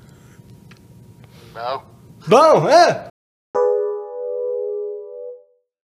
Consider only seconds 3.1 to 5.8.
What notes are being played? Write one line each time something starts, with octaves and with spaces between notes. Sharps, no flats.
G#4 B4 D5